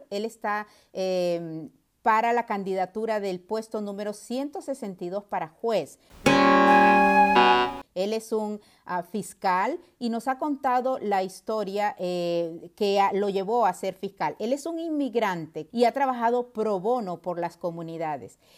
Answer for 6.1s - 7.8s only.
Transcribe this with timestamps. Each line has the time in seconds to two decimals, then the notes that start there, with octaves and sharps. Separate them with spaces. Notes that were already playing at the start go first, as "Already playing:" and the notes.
6.26 A#2 G3 C#4
6.68 G#5
7.35 B2